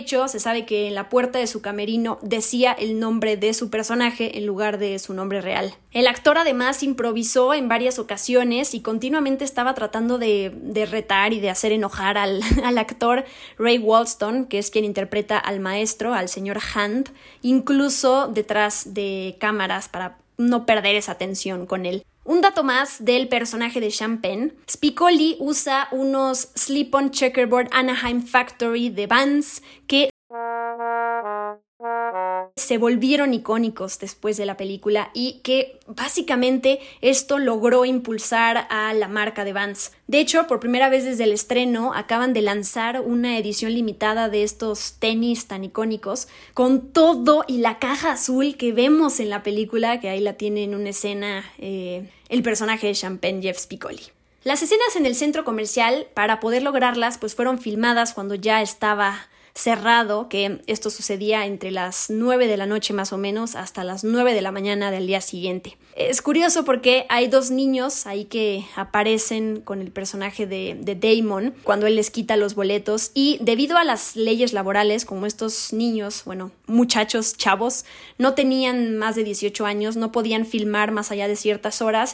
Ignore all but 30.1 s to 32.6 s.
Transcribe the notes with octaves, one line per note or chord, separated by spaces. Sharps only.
A#3
A#3
G#3
A#3
F#3